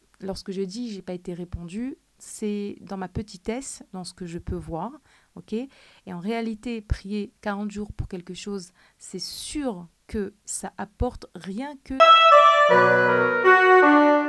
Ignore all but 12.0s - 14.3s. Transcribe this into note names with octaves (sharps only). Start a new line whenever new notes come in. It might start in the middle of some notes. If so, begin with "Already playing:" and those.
Already playing: E5
D5
B2 F#3 B4
A#4
F#4
D4